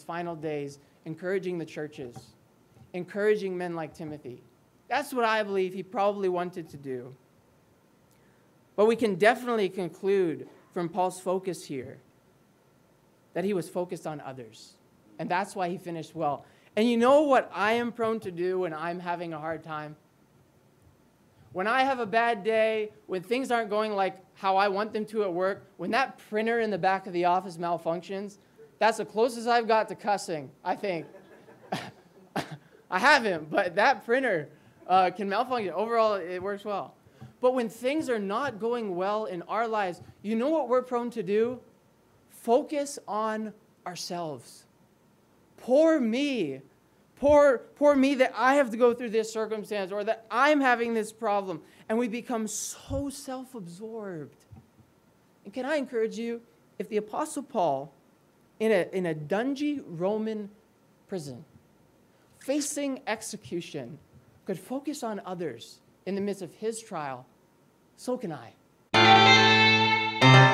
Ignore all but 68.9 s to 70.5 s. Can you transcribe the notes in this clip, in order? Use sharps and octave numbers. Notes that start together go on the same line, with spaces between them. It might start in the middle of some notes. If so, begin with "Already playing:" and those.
A2 F4
G4
G4
C5
A4
C3 C5
G3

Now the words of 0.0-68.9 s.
final days, encouraging the churches, encouraging men like Timothy. That's what I believe he probably wanted to do. But we can definitely conclude from Paul's focus here that he was focused on others. And that's why he finished well. And you know what I am prone to do when I'm having a hard time? When I have a bad day, when things aren't going like how I want them to at work, when that printer in the back of the office malfunctions, that's the closest I've got to cussing, I think. I haven't, but that printer uh, can malfunction. Overall, it works well. But when things are not going well in our lives, you know what we're prone to do? Focus on ourselves. Poor me. Poor, poor me that I have to go through this circumstance or that I'm having this problem. And we become so self absorbed. And can I encourage you? If the Apostle Paul, in a, in a dungy Roman prison, facing execution, could focus on others in the midst of his trial, so can I,